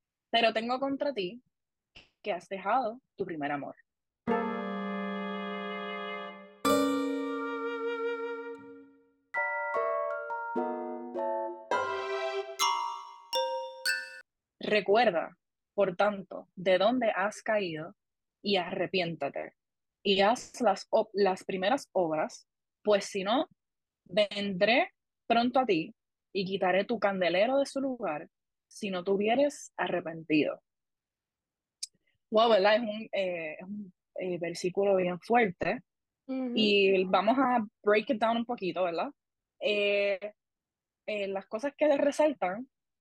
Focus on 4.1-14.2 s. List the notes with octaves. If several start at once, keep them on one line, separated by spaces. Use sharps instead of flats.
F3 G3 A#3 G#4 A4 D5
C#4 A#4 B4 D5 D6
D5 F#5 A#5 B5 F6 B6
A#4 D5 E5 C#6
F6
A#5
B3 F4 A4 A#4 D#5 F#5
F4 C#5 E5 A5
G4 C5 E5 G5 B5 F6
A#5 B5 C#6 D6 E6 C7
C5 A#5
F#6 G6 A6 E7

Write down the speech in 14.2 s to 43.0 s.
Recuerda, por tanto, de dónde has caído y arrepiéntate y haz las, las primeras obras, pues si no, vendré pronto a ti y quitaré tu candelero de su lugar si no tuvieres arrepentido. Wow, ¿verdad? Es un, eh, eh, versículo bien fuerte, y vamos a break it down un poquito, ¿verdad? Eh, eh, las cosas que resaltan